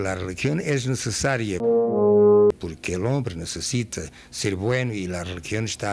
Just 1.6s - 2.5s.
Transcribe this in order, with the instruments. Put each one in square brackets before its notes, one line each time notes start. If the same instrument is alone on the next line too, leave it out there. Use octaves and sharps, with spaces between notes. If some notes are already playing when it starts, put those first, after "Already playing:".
Already playing: [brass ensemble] A#2 A#3
G#2 G#3